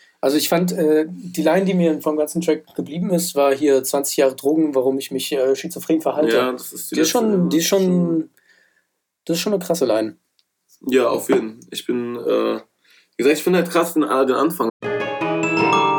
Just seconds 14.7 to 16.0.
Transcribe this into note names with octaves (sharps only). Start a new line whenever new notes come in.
D4 G#4 D#5
G#4 C#5
E3 B4 D#5
E4 E7
D3 G3 A#3 A#5
G3 D6